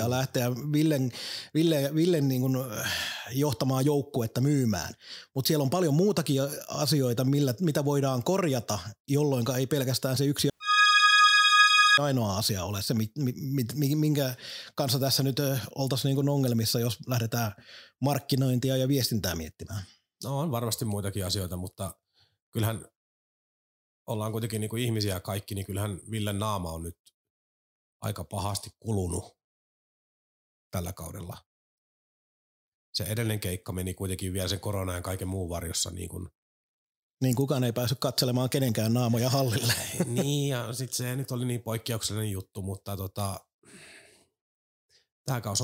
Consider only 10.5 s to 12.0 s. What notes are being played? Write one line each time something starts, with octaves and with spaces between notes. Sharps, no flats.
D#6 G#6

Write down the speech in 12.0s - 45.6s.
ainoa asia ole se, minkä kanssa tässä nyt oltaisiin niin ongelmissa, jos lähdetään markkinointia ja viestintää miettimään. No on varmasti muitakin asioita, mutta kyllähän ollaan kuitenkin niin kuin ihmisiä kaikki, niin kyllähän Villen naama on nyt aika pahasti kulunut tällä kaudella. Se edellinen keikka meni kuitenkin vielä sen korona ja kaiken muun varjossa niin kuin niin kukaan ei päässyt katselemaan kenenkään naamoja hallille. niin, ja sitten se nyt oli niin poikkeuksellinen juttu, mutta tota, tämä kausi